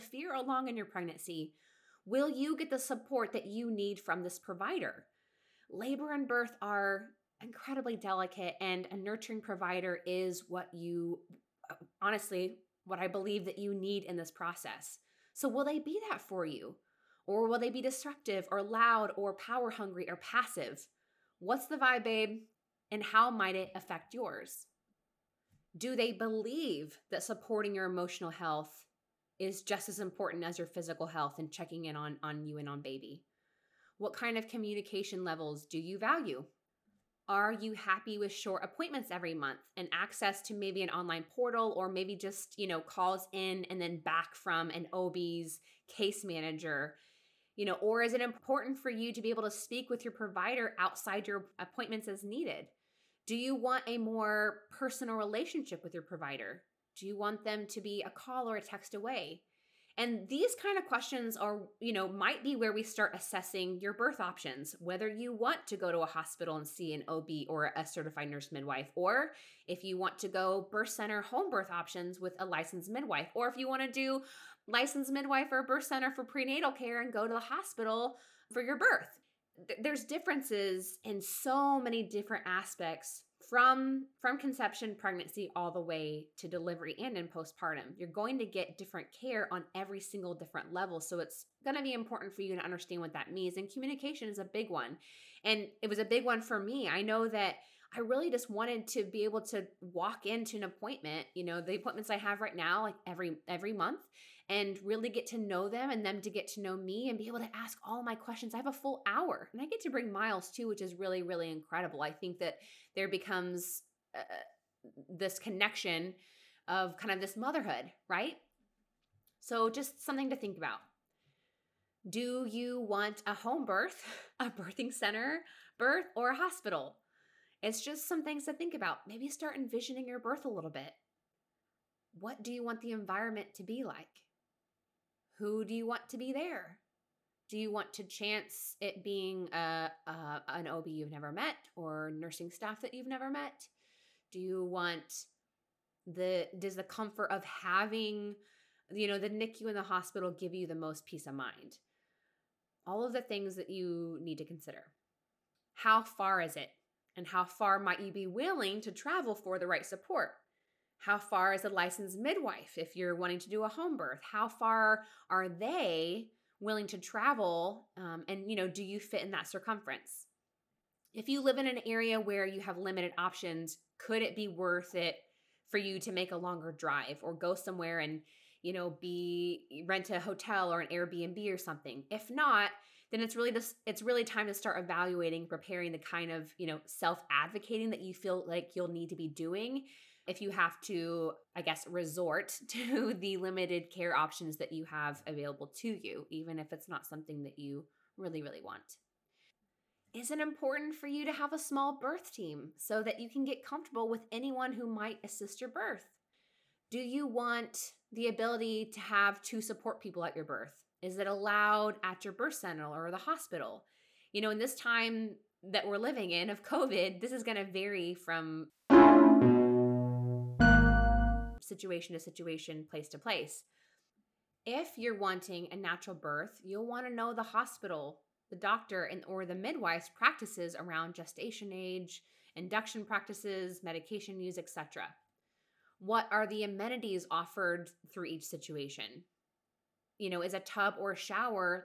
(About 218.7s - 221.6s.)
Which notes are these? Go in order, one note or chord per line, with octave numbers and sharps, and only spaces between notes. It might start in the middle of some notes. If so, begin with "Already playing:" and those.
A3 C#4 D4 E4 F4
B2
G#1 A#3 F#6